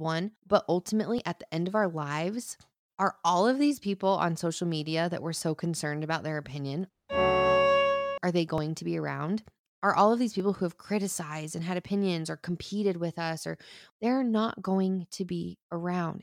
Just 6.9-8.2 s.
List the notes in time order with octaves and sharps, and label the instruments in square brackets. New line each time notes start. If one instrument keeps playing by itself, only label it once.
[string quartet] D2 C#3 F#3 A3 C#5